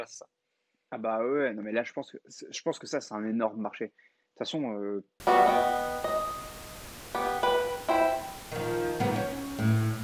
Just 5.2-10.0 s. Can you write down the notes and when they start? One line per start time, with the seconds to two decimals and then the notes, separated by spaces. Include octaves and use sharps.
5.27 G3 B3 C4 F#4
5.46 B3 D#5 G5
6.04 D#5
7.15 B3 G4
7.43 B4 G5
7.89 E4 C5 G5 B5
8.52 D#3 F3
9.00 G#2 F3 B3
9.16 C#4
9.59 A2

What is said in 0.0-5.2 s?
grâce à ça. Ah bah ouais, non mais là je pense que, je pense que ça c'est un énorme marché. De toute façon, euh,